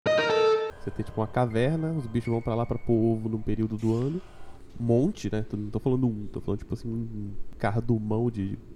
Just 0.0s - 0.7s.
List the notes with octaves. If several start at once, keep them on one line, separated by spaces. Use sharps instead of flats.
D#5
A#4
A4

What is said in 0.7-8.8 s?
Você tem tipo uma caverna, os bichos vão pra lá pra pôr ovo num período do ano. Um monte, né? Tô- Não tô falando um, tô falando tipo assim, um cardumão de